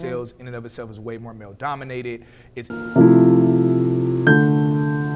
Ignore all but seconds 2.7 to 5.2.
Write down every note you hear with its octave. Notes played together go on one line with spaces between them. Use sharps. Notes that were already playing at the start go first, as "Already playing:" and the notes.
Already playing: A#3 F6
C3 F3 A3 E4
D3 A3 G6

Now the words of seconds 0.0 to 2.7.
sales in and of itself is way more male dominated. It's